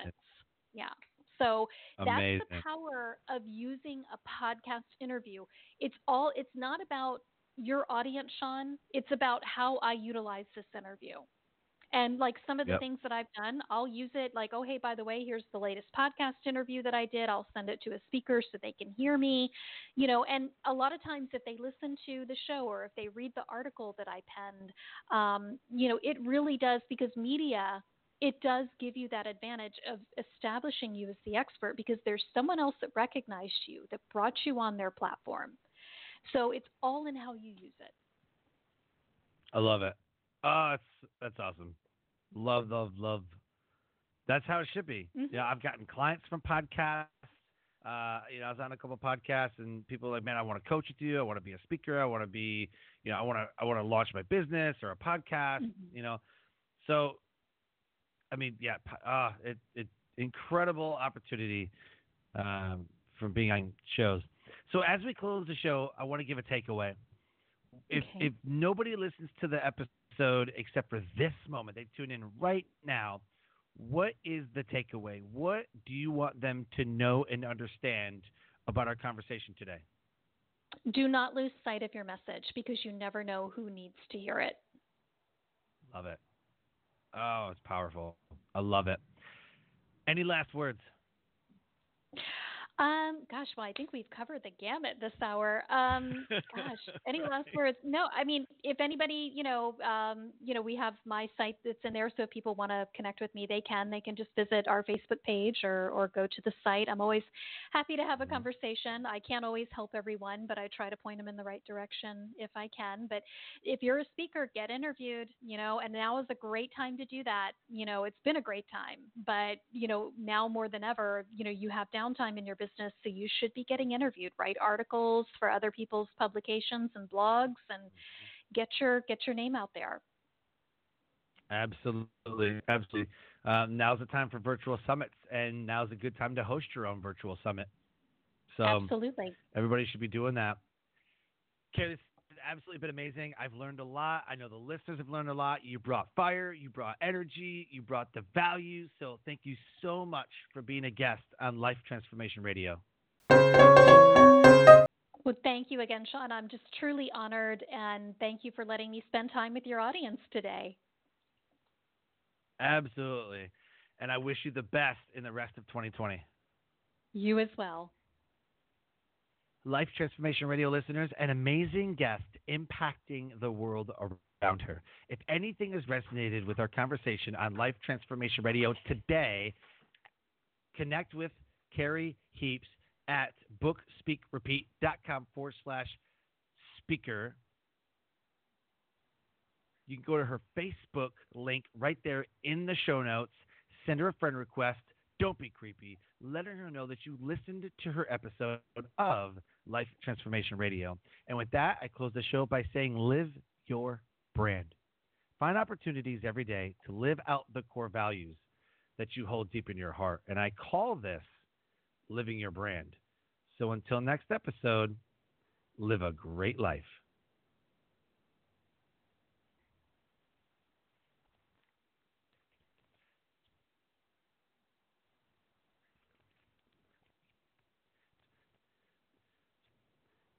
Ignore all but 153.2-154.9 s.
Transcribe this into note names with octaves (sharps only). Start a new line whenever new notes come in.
C#3 C5
C5
C#3 C#5
C5
E3 C#5
C4 C#5
C#3 C5
D#5